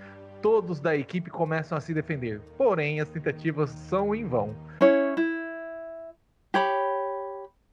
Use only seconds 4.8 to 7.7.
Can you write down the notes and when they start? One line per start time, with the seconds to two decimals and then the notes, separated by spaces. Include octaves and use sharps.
4.81 C#4 E4 C#5
5.17 E4
6.54 G4 C#5 B5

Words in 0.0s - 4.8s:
Todos da equipe começam a se defender, porém as tentativas são em vão,